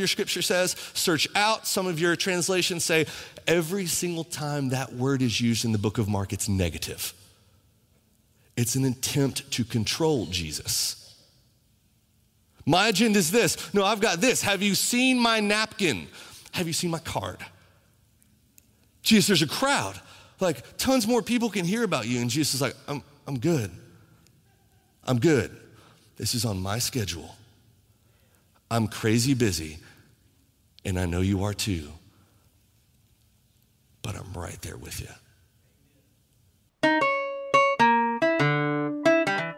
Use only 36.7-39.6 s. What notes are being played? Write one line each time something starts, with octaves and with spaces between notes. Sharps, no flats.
D#4
C#5
C#5
A#3
E4
D3
E4
G3
E3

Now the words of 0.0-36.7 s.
your scripture says, search out, some of your translations say, every single time that word is used in the book of Mark, it's negative. It's an attempt to control Jesus. My agenda is this. No, I've got this. Have you seen my napkin? Have you seen my card? Jesus, there's a crowd. Like, tons more people can hear about you. And Jesus is like, I'm, I'm good. I'm good. This is on my schedule. I'm crazy busy, and I know you are too. But I'm right there with you.